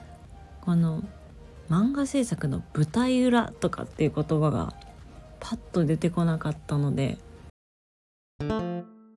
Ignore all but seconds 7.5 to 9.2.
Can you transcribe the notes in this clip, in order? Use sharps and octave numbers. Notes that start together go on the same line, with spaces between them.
D3
A3
F3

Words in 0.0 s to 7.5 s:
この漫画制作の舞台裏とかっていう言葉がパッと出てこなかったので